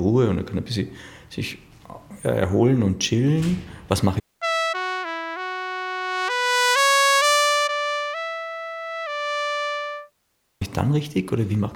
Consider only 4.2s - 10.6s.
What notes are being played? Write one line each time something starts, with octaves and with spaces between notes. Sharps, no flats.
E5
F#4
E4
F#4
B4
C#5
D5
D5
E5
D5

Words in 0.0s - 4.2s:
Ruhe und er kann ein bisschen sich äh, erholen und chillen, was mache